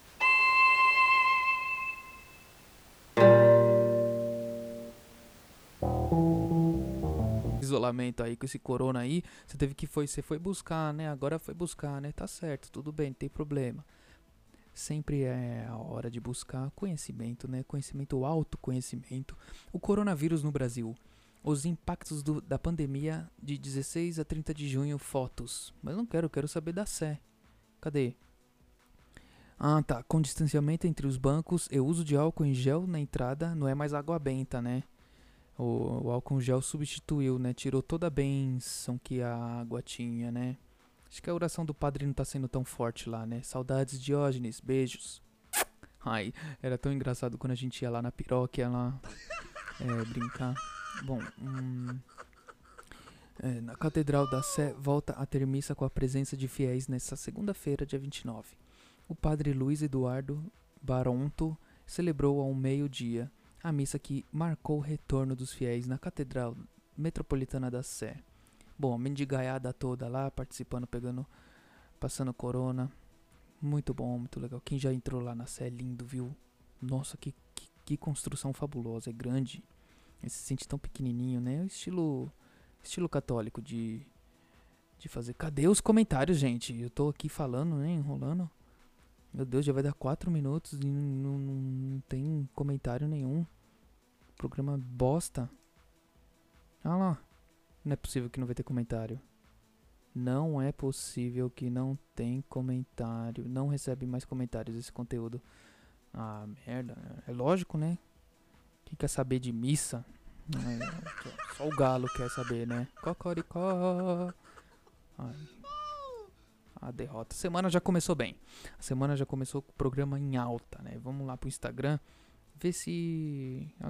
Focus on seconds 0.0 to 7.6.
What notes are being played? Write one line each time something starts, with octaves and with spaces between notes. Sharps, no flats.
C6 E7
A#2 G3
D#1
E3
A1
E3
C2
D#2
A2
A#1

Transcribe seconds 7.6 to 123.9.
isolamento aí, com esse corona aí, você teve que foi, você foi buscar, né? Agora foi buscar, né? Tá certo, tudo bem, não tem problema. Sempre é a hora de buscar conhecimento, né? Conhecimento, autoconhecimento. O coronavírus no Brasil. Os impactos do- da pandemia de 16 a 30 de junho, fotos. Mas não quero, quero saber da Sé. Cadê? Ah, tá. Com distanciamento entre os bancos e uso de álcool em gel na entrada, não é mais água benta, né? O, o álcool em gel substituiu, né? Tirou toda a benção que a água tinha, né? Acho que a oração do padre não tá sendo tão forte lá, né? Saudades, Diógenes. Beijos. Ai, era tão engraçado quando a gente ia lá na piroca, lá é, brincar. Bom, hum, é, na Catedral da Sé volta a ter missa com a presença de fiéis nesta segunda-feira, dia 29. O padre Luiz Eduardo Baronto celebrou ao meio-dia a missa que marcou o retorno dos fiéis na Catedral Metropolitana da Sé. Bom, a mendigaiada toda lá, participando, pegando, passando corona. Muito bom, muito legal. Quem já entrou lá na Sé é lindo, viu? Nossa, que, que, que construção fabulosa, é grande. Ele se sente tão pequenininho, né? O estilo, estilo católico de, de fazer. Cadê os comentários, gente? Eu tô aqui falando, né? Enrolando. Meu Deus, já vai dar 4 minutos e não, não, não tem comentário nenhum. Programa bosta. Ah lá. Não é possível que não vai ter comentário. Não é possível que não tem comentário. Não recebe mais comentários esse conteúdo. Ah, merda. É lógico, né? Quem quer saber de missa? Ai, só- Só o galo quer saber, né? Cocoricó. Ai. A derrota. A semana já começou bem. A semana já começou com o programa em alta, né? Vamos lá pro Instagram. Ver se a